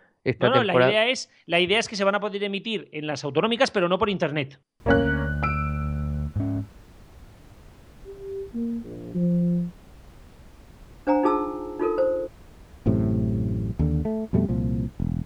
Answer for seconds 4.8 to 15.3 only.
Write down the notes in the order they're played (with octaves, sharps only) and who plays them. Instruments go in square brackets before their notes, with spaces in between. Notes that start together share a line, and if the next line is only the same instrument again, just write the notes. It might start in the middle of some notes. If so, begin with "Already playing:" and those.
[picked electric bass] B1 E2 A2 [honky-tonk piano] A#3 C#4 F#6
[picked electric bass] D2
[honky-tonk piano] E6 D7
[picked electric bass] G#2 C#4
[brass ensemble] G4
A#3
A#1
F3
[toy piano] D4 C5 F#5 G#5 A#5
D#4 F4 G#4 A5 E6
D#4 F4 A4 A#4
C5
[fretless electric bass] A1 F#2 A2 C3
D#2 D3
A3
F2 B2 G3 A3
C2 A#2 F3
E1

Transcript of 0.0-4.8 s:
esta no, no, la idea, es, la idea es que se van a poder emitir en las autonómicas, pero no por internet.